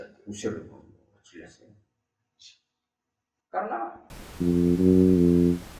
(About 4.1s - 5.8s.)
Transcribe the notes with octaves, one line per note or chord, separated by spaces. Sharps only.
F2
F#2
F2